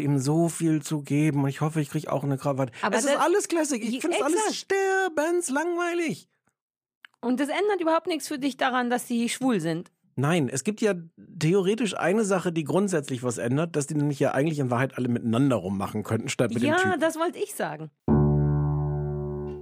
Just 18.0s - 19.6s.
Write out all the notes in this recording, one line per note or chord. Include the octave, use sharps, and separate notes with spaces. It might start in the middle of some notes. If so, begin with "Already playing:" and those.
D2 D3